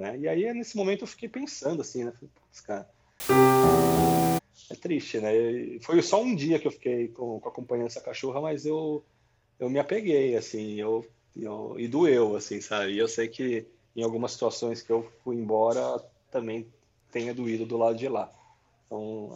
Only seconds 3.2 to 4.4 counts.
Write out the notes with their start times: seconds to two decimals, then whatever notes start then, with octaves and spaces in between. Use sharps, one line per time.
3.29 C3 G4
3.63 E2
3.97 E2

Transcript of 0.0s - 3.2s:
né? E aí nesse momento eu fiquei pensando assim, né? Putz, cara,